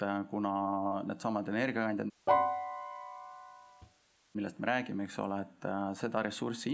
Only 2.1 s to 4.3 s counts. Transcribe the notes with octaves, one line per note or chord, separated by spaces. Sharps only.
D5 F#5 B5 C6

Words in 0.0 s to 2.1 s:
äh, kuna needsamad energiakandjad,